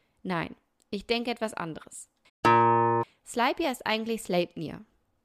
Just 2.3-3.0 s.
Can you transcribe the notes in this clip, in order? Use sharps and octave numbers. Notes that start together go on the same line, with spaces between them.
A#2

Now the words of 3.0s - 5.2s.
Slipey ist eigentlich Sleipnir,